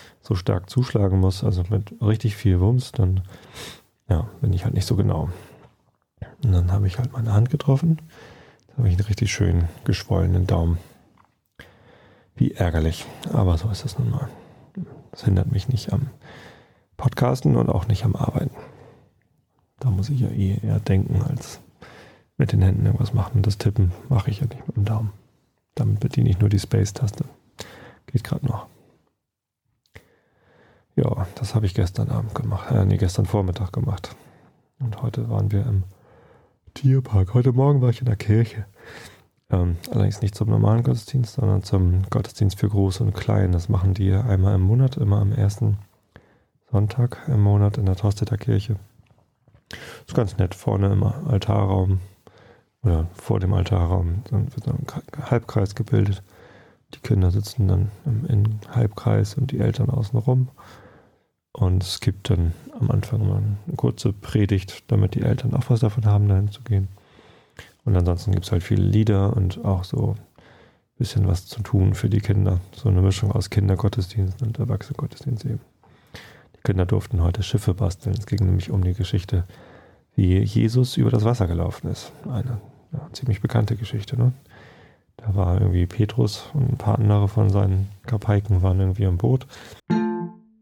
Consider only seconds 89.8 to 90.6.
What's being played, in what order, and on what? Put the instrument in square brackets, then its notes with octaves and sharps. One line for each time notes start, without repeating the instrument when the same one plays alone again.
[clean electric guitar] F3 [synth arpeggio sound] A3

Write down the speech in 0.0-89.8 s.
so stark zuschlagen muss, also mit richtig viel Wumms, dann ja, bin ich halt nicht so genau. Und dann habe ich halt meine Hand getroffen. Da habe ich einen richtig schön geschwollenen Daumen. Wie ärgerlich. Aber so ist das nun mal. Das hindert mich nicht am Podcasten und auch nicht am Arbeiten. Da muss ich ja eh eher denken, als mit den Händen irgendwas machen. Und das Tippen mache ich ja nicht mit dem Daumen. Damit bediene ich nur die Space-Taste. Geht gerade noch. Ja, das habe ich gestern Abend gemacht. Äh, nee, gestern Vormittag gemacht. Und heute waren wir im Tierpark. Heute Morgen war ich in der Kirche. Ähm, allerdings nicht zum normalen Gottesdienst, sondern zum Gottesdienst für Groß und Klein. Das machen die einmal im Monat, immer am ersten Sonntag im Monat in der Tostetter Kirche. Ist ganz nett. Vorne im Altarraum oder vor dem Altarraum wird ein Halbkreis gebildet. Die Kinder sitzen dann im Halbkreis und die Eltern außen rum. Und es gibt dann am Anfang mal eine kurze Predigt, damit die Eltern auch was davon haben, dahin zu gehen. Und ansonsten gibt es halt viele Lieder und auch so ein bisschen was zu tun für die Kinder. So eine Mischung aus Kindergottesdienst und Erwachsenengottesdienst eben. Die Kinder durften heute Schiffe basteln. Es ging nämlich um die Geschichte, wie Jesus über das Wasser gelaufen ist. Eine ja, ziemlich bekannte Geschichte. Ne? Da war irgendwie Petrus und ein paar andere von seinen Kapaiken waren irgendwie im Boot.